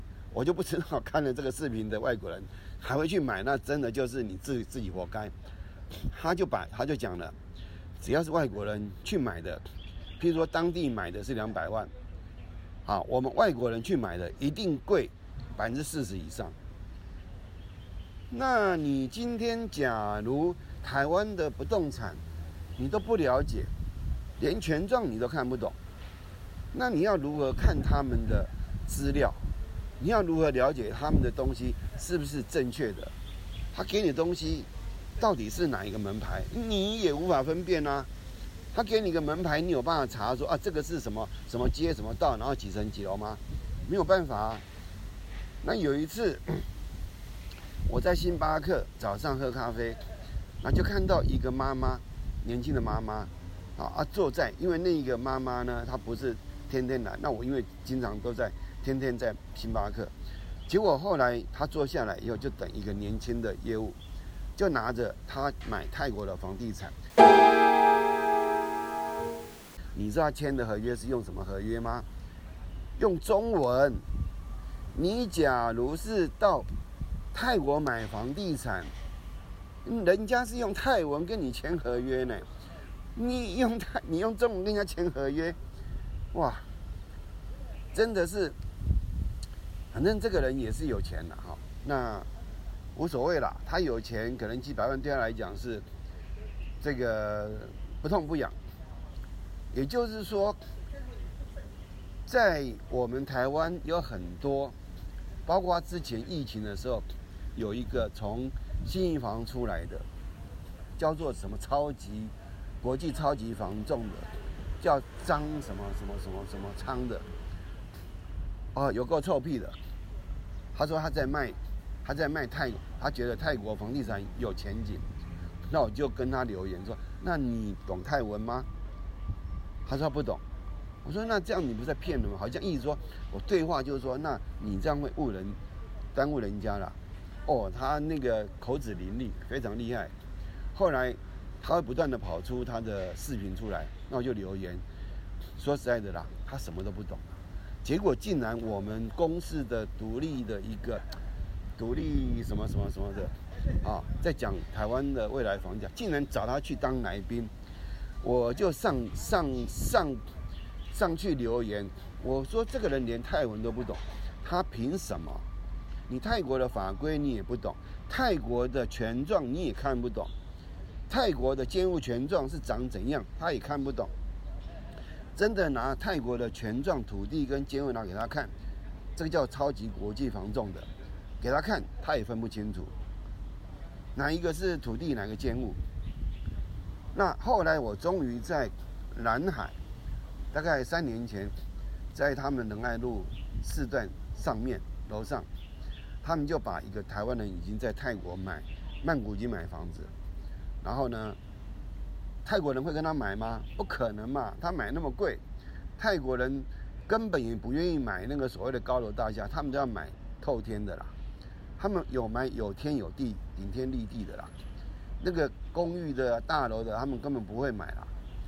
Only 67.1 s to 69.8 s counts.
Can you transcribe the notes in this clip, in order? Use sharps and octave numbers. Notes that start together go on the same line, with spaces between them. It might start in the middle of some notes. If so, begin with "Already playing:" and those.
A#3 E4 G4 G#4 G5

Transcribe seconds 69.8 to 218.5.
你知道签的合约是用什么合约吗？用中文。你假如是到。泰国买房地产，人家是用泰文跟你签合约呢，你用泰，你用中文跟人家签合约，哇，真的是，反正这个人也是有钱的哈，那无所谓啦，他有钱，可能几百万对他来讲是这个不痛不痒，也就是说，在我们台湾有很多，包括之前疫情的时候。有一个从新一房出来的，叫做什么超级国际超级房仲的，叫张什么什么什么什么仓的，哦，有够臭屁的。他说他在卖，他在卖泰，他觉得泰国房地产有前景。那我就跟他留言说：“那你懂泰文吗？”他说不懂。我说：“那这样你不是在骗人吗？好像意思说我对话就是说，那你这样会误人，耽误人家了。”哦，他那个口齿伶俐，非常厉害。后来他会不断的跑出他的视频出来，那我就留言。说实在的啦，他什么都不懂。结果竟然我们公司的独立的一个独立什么什么什么的啊，在讲台湾的未来房价，竟然找他去当来宾。我就上上上上去留言，我说这个人连泰文都不懂，他凭什么？你泰国的法规你也不懂，泰国的权状你也看不懂，泰国的监护权状是长怎样他也看不懂。真的拿泰国的权状土地跟监护拿给他看，这个叫超级国际防重的，给他看他也分不清楚，哪一个是土地，哪个监护。那后来我终于在南海，大概三年前，在他们仁爱路四段上面楼上，他们就把一个台湾人已经在泰国买曼谷已经买房子，然后呢，泰国人会跟他买吗？不可能嘛，他买那么贵，泰国人根本也不愿意买那个所谓的高楼大厦，他们都要买透天的啦，他们有买有天有地顶天立地的啦。那个公寓的大楼的，他们根本不会买啦，